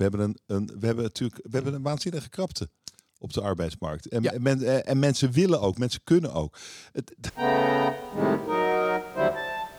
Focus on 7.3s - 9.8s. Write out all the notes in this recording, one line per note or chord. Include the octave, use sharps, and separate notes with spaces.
C#3 A3 B3 G5 A#5
A2 C3 D#3 G3 G#3
F#3 D#4 A#4
D#2 D3 F#3 G3 E4 C5
A5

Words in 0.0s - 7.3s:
We hebben, een, een, we hebben natuurlijk we hebben een waanzinnige krapte op de arbeidsmarkt. En, Ja. en, men- eh, en mensen willen ook, mensen kunnen ook. Het,